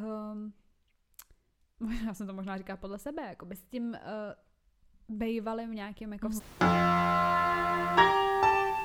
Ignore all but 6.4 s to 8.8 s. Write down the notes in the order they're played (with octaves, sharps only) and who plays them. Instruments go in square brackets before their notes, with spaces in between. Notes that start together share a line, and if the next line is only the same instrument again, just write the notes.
[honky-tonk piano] F2 [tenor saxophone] F4
[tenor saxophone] G4 [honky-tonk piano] A#5 G#6 A#6
[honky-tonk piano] A5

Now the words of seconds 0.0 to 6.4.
um, já jsem to možná říká podle sebe, jako s tím uh, bejvalým nějakým jako mm-hmm.